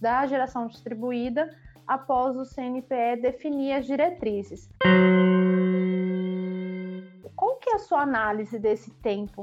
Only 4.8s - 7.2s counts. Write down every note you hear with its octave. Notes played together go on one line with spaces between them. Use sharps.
F#3 C5